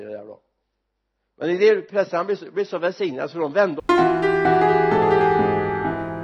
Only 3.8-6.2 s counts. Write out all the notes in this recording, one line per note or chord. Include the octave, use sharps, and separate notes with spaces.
F4
E3 F#4
G4
E3 F#4
G#4
G4
G#2 A4
G#4
G4
G#4
G#2
E3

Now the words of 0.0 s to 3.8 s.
det där då? Men i det präster, blev, blev så välsignad så de vände